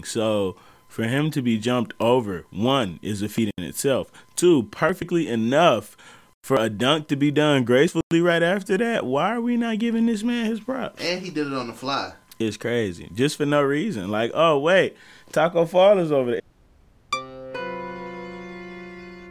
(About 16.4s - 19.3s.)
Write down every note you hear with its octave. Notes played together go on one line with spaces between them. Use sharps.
C3 D6
F#3 F4 B4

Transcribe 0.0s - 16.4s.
So for him to be jumped over, one is a feat in itself. Two, perfectly enough for a dunk to be done gracefully right after that. Why are we not giving this man his props? And he did it on the fly. It's crazy, just for no reason. Like, oh wait, Tacko Fall is over there.